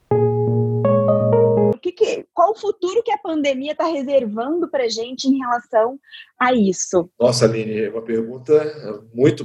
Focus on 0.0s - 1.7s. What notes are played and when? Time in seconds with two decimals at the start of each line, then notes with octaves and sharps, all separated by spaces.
0.11 A#2 G#4
0.48 A#2
0.84 G#3 C#5
1.08 D#5
1.21 A#2
1.33 A#4
1.57 G#3 G#4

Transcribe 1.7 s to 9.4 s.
o que, que qual o futuro que a pandemia está reservando para a gente em relação a isso? Nossa, Aline, uma pergunta muito